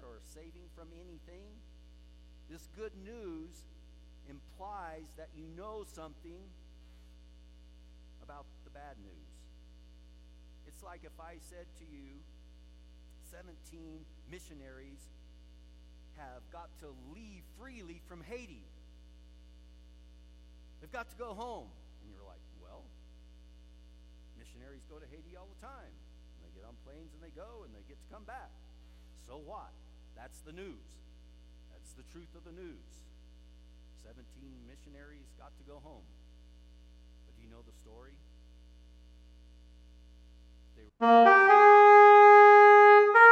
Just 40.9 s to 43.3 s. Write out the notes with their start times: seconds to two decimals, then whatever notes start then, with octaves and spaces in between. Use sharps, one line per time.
41.01 A#3
41.25 G4
41.49 G#4
43.15 A#4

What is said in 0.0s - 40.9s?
or saving from anything, this good news implies that you know something about the bad news. It's like if I said to you, 17 missionaries have got to leave freely from Haiti. They've got to go home. And you're like, well, missionaries go to Haiti all the time. And they get on planes and they go and they get to come back. So what? That's the news. That's the truth of the news. 17 missionaries got to go home. But do you know the story? They